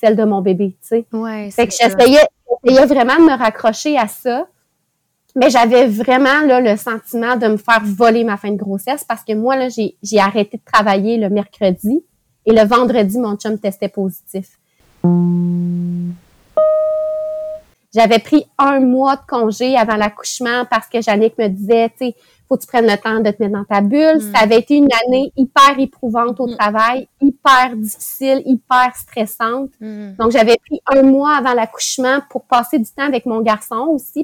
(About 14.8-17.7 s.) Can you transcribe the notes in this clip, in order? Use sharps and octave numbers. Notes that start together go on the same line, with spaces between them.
F3
D#5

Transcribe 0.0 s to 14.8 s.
celle de mon bébé, tu sais. Ouais, fait que j'essayais, j'essayais vraiment de me raccrocher à ça. Mais j'avais vraiment là, le sentiment de me faire voler ma fin de grossesse parce que moi, là, j'ai, j'ai arrêté de travailler le mercredi et le vendredi, mon chum testait positif.